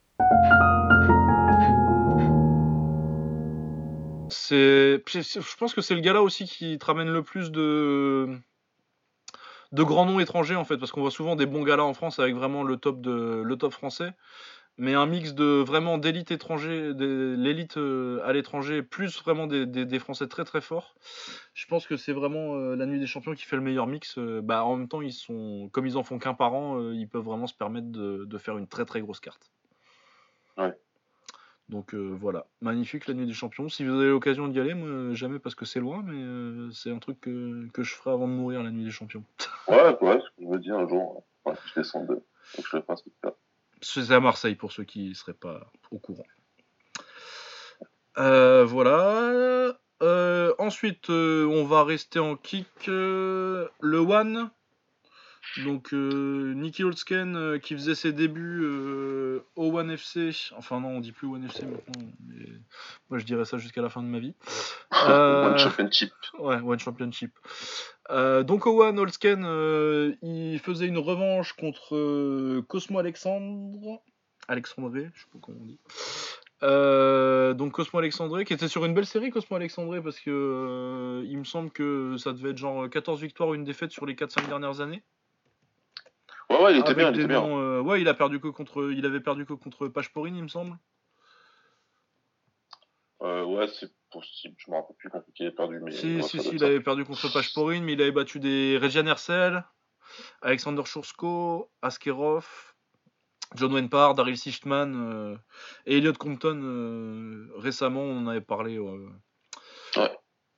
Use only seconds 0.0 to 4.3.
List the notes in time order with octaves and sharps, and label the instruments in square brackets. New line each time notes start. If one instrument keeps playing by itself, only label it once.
[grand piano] F#5
[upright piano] F1 [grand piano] F5
[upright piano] F1 [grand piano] F6
[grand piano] D#6
[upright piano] A#3
[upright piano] F1 [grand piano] F6
[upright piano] F2 [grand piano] A#5
[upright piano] F1 [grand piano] G#5
[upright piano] G#3 [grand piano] G#5
[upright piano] B2
F4
D#2
D#2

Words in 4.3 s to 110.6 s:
C'est, puis c'est- je pense que c'est le gala aussi qui te ramène le plus de de grands noms étrangers en fait, parce qu'on voit souvent des bons galas en France avec vraiment le top de le top français, mais un mix de vraiment d'élite étranger, de l'élite euh, à l'étranger, plus vraiment des, des, des Français très très forts. Je pense que c'est vraiment euh, la nuit des champions qui fait le meilleur mix. Euh, bah, en même temps, ils sont comme ils en font qu'un par an, euh, ils peuvent vraiment se permettre de, de faire une très très grosse carte. Ouais. Donc voilà, magnifique la nuit des champions. Si vous avez l'occasion d'y aller, moi jamais parce que c'est loin, mais c'est un truc que, que je ferai avant de mourir la nuit des champions. Ouais, ouais, ce que je me dis un jour, ouais, je descends de. Donc je le ça. C'est à Marseille pour ceux qui ne seraient pas au courant. Euh, voilà. Euh, ensuite, euh, on va rester en kick. le One. Donc, euh, Nicky Holtzken euh, qui faisait ses débuts euh, au One FC. Enfin, non, on dit plus One FC maintenant. Mais moi, je dirais ça jusqu'à la fin de ma vie. Euh, One Championship. Ouais, One Championship. Euh, donc Owen Holtzken, euh, il faisait une revanche contre euh, Cosmo Alexandre. Alexandré, je sais pas comment on dit. Euh, donc Cosmo Alexandré, qui était sur une belle série, Cosmo Alexandré, parce que euh, il me semble que ça devait être genre 14 victoires, une défaite sur les 4-5 dernières années. Ouais, ouais, il était bien, il des était bien. noms, euh, ouais, il a perdu que contre, il avait perdu que contre Pashporin, il me semble. Euh, ouais, c'est possible. Je me rappelle plus quand il est perdu. Mais Si, ouais, si, si, il ça. avait perdu contre Pashporin, mais il avait battu des Regian Hersel, Alexander Shursko, Askerov, John Wenpar, Daryl Sichtman euh, et Elliot Compton. euh, récemment, on en avait parlé Ouais.